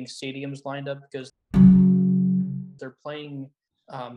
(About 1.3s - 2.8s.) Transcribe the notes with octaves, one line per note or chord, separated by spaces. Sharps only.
C#3 F#3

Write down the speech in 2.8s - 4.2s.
they're playing um,